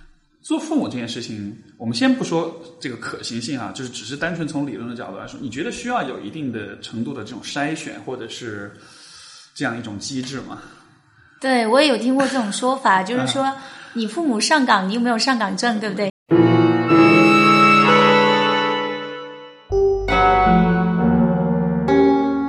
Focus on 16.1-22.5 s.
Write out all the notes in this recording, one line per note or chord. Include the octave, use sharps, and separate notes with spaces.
A#2 E3 F3 F#4
D3 E3 G#3 C#5 E6
A4 B4
G1 G4
F#3 B4 F#5
F3 A3 F#6
D#2 A#3
C#4 G4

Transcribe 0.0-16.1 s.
做父母这件事情，我们先不说这个可行性啊，就是只是单纯从理论的角度来说，你觉得需要有一定的程度的这种筛选，或者是这样一种机制吗？对，我也有听过这种说法，就是说你父母上岗，你有没有上岗证，对不对？